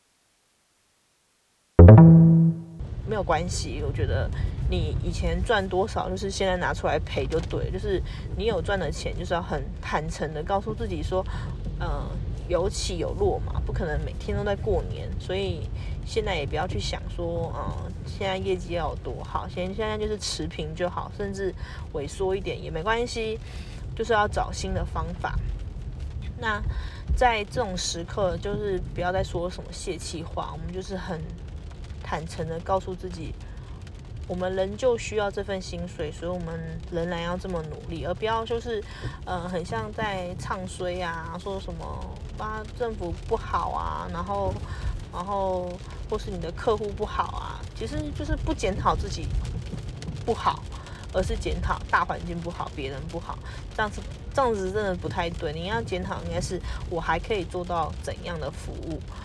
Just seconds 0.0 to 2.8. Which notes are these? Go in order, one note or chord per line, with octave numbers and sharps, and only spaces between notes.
F2
A2
E3